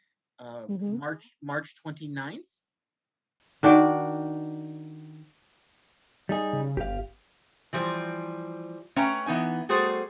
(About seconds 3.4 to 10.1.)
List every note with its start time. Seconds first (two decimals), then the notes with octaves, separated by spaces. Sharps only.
3.63 D#3 D4 F#4 D5
6.29 G3 D#4 G#4
6.53 C#3
6.77 G1 G4 F5
7.73 E3 F3 G3 C5
8.96 A3 C#4 B4 C#5 G5 A#5
9.26 E3 B3 D#4 G#5
9.69 G3 A3 F#4 G#4 A4 C5